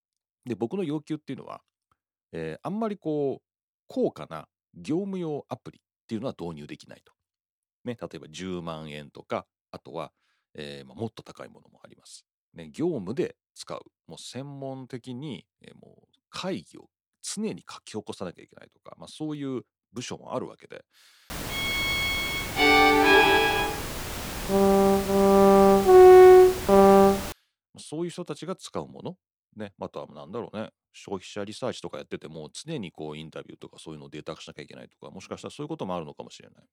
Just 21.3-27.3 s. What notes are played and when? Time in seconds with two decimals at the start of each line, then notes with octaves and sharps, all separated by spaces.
21.52 C#6
22.57 D4 G4 A4 F#5 D6
23.02 E4 G#5
24.50 G3
25.08 G3
25.86 F#4
26.69 G3